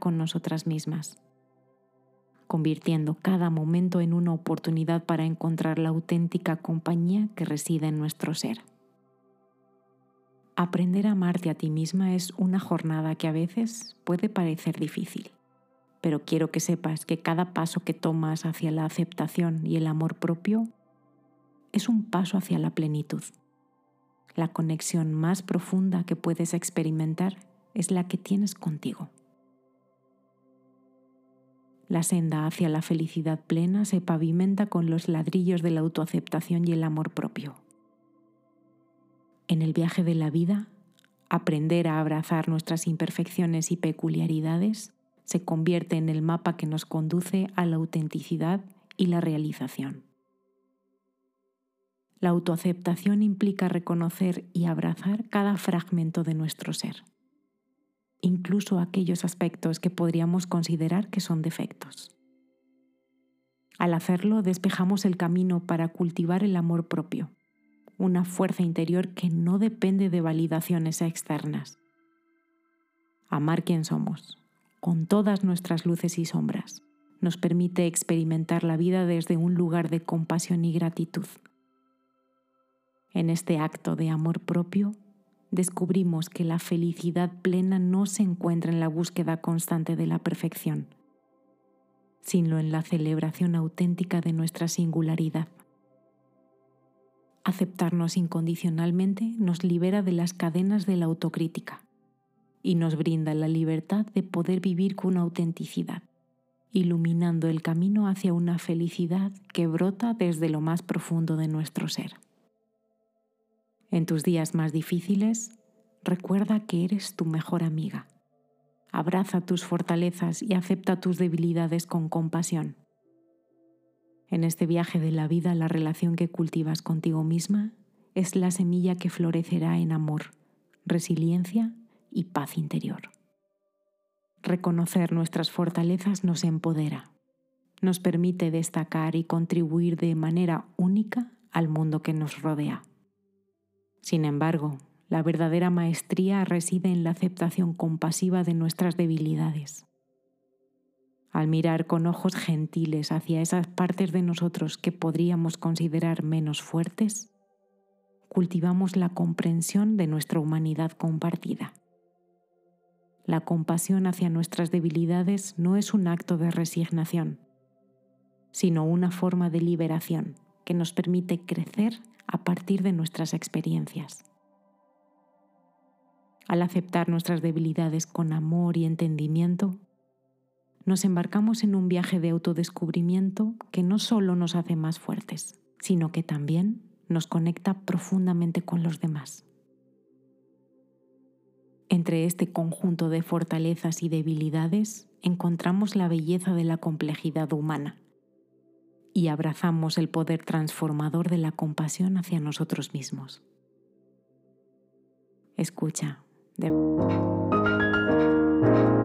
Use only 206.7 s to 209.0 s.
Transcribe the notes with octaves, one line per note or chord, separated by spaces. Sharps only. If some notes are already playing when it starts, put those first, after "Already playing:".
Already playing: D#2 D#3 A#3 D#4
G#1 G#2 F3 C4
G#1 G#2 G#3 D#6
F6
G#6
F6
D#2 D#3 A#3 D#4
A#1 A#2 G#3 C4 D#4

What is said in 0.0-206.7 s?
con nosotras mismas, convirtiendo cada momento en una oportunidad para encontrar la auténtica compañía que reside en nuestro ser. Aprender a amarte a ti misma es una jornada que a veces puede parecer difícil, pero quiero que sepas que cada paso que tomas hacia la aceptación y el amor propio es un paso hacia la plenitud. La conexión más profunda que puedes experimentar es la que tienes contigo. La senda hacia la felicidad plena se pavimenta con los ladrillos de la autoaceptación y el amor propio. En el viaje de la vida, aprender a abrazar nuestras imperfecciones y peculiaridades se convierte en el mapa que nos conduce a la autenticidad y la realización. La autoaceptación implica reconocer y abrazar cada fragmento de nuestro ser, incluso aquellos aspectos que podríamos considerar que son defectos. Al hacerlo, despejamos el camino para cultivar el amor propio una fuerza interior que no depende de validaciones externas. Amar quien somos, con todas nuestras luces y sombras, nos permite experimentar la vida desde un lugar de compasión y gratitud. En este acto de amor propio, descubrimos que la felicidad plena no se encuentra en la búsqueda constante de la perfección, sino en la celebración auténtica de nuestra singularidad. Aceptarnos incondicionalmente nos libera de las cadenas de la autocrítica y nos brinda la libertad de poder vivir con autenticidad, iluminando el camino hacia una felicidad que brota desde lo más profundo de nuestro ser. En tus días más difíciles, recuerda que eres tu mejor amiga. Abraza tus fortalezas y acepta tus debilidades con compasión. En este viaje de la vida, la relación que cultivas contigo misma es la semilla que florecerá en amor, resiliencia y paz interior. Reconocer nuestras fortalezas nos empodera, nos permite destacar y contribuir de manera única al mundo que nos rodea. Sin embargo, la verdadera maestría reside en la aceptación compasiva de nuestras debilidades. Al mirar con ojos gentiles hacia esas partes de nosotros que podríamos considerar menos fuertes, cultivamos la comprensión de nuestra humanidad compartida. La compasión hacia nuestras debilidades no es un acto de resignación, sino una forma de liberación que nos permite crecer a partir de nuestras experiencias. Al aceptar nuestras debilidades con amor y entendimiento, nos embarcamos en un viaje de autodescubrimiento que no solo nos hace más fuertes, sino que también nos conecta profundamente con los demás. Entre este conjunto de fortalezas y debilidades encontramos la belleza de la complejidad humana y abrazamos el poder transformador de la compasión hacia nosotros mismos. Escucha, de